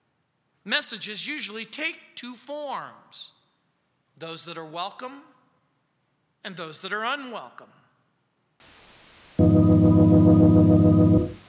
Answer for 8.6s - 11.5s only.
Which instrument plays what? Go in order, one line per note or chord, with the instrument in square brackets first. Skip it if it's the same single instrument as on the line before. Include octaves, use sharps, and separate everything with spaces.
[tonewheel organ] F2 G#2 D#3 F3 B3 D#4